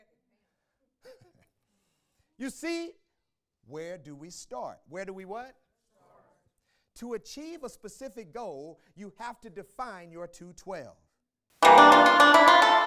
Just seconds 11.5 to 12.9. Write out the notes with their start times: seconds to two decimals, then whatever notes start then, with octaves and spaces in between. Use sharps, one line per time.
11.62 E3 G3 A#3
11.78 D4
11.92 F4
12.06 F4
12.20 D4
12.34 E4
12.48 F4
12.62 A4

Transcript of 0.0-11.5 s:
you see, where do we start? Where do we what? Start. To achieve a specific goal, you have to define your 212.